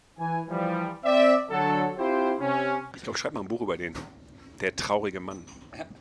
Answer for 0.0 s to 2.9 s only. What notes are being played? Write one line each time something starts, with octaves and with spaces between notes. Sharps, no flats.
E3 G#5
E3 F3 G3
C4 D5 E5
D3 F#3 A4
C4 E4 F4 G4 C5
C3 C#4